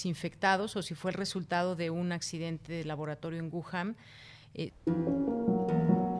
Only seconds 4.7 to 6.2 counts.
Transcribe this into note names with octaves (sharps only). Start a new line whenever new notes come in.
F2 E3
C#4
A#3
F#3
E2 A#3
F#3